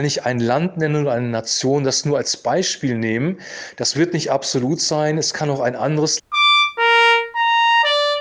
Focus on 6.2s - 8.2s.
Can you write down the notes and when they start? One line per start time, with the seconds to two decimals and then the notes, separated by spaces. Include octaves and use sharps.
6.33 D6
6.78 A#4
7.36 A#5
7.83 D5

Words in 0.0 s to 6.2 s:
ich ein Land nenne oder eine Nation, das nur als Beispiel nehmen. Das wird nicht absolut sein. Es kann auch ein anderes